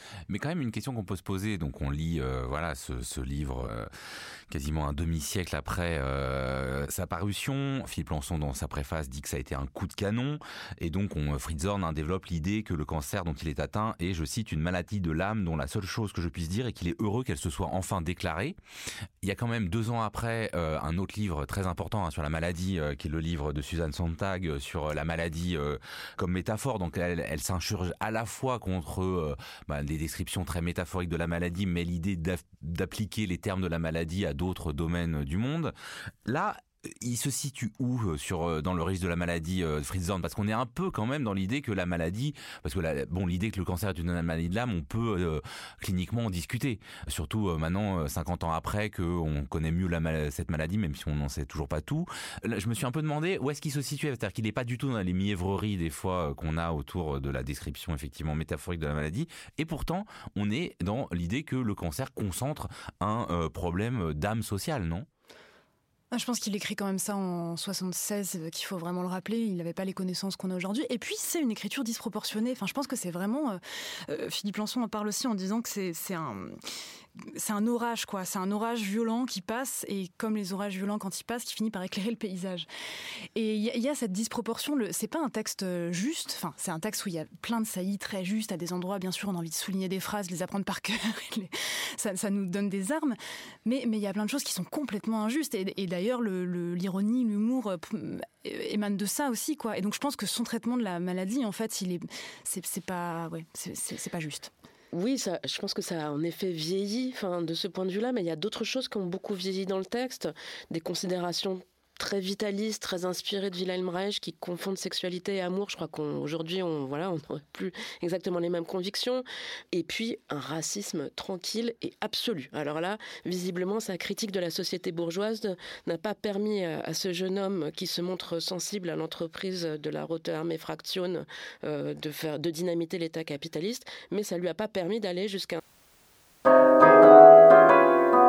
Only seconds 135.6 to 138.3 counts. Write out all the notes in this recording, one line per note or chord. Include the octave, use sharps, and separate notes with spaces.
C3 D#4 C#5
D#3 E3 D#4 G#4
C#4 E5 F#5
C#4 F4 G4
C#4 B4 C#5
B3